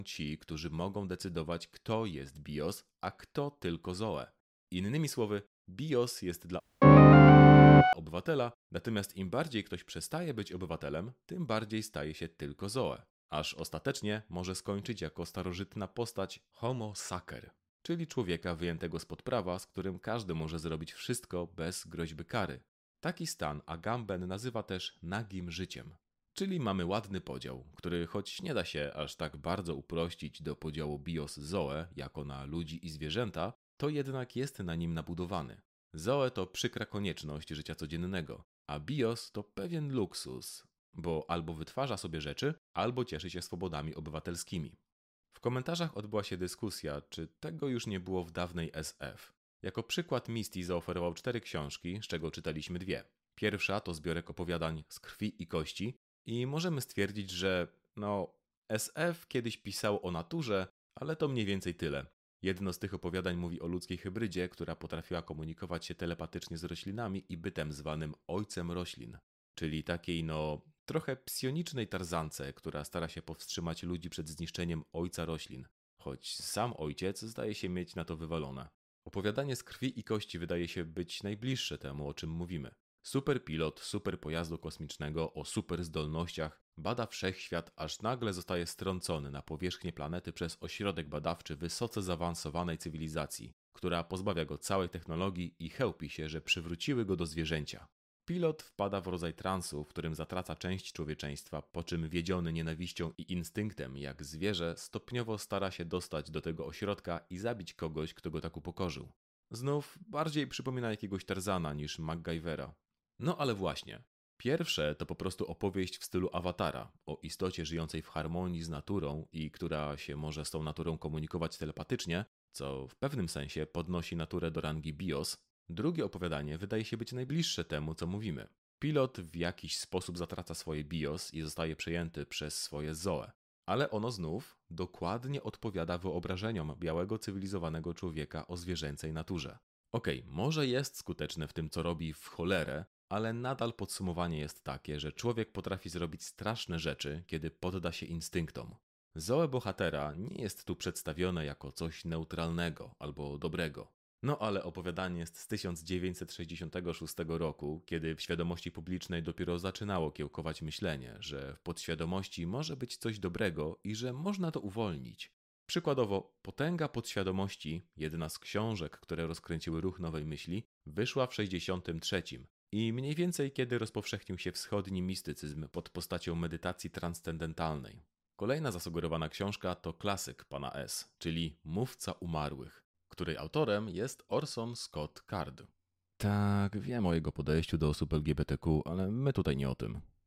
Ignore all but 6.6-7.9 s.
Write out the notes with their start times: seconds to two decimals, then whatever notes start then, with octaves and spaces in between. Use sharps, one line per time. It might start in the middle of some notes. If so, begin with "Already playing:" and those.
6.82 D2 D3 G3 C4 C#5
6.97 D#5
7.13 F5
7.28 F#5